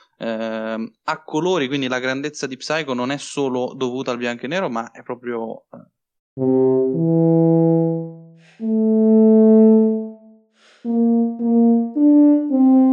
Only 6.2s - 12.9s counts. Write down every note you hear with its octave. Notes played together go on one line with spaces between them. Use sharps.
C3
E3
A3
A#3
A#3
D4
C4